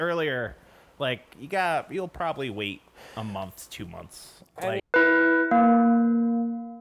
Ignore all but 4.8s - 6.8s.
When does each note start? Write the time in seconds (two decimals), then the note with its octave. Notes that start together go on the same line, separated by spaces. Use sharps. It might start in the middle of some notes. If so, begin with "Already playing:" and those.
4.94 E4 B4
5.51 A#3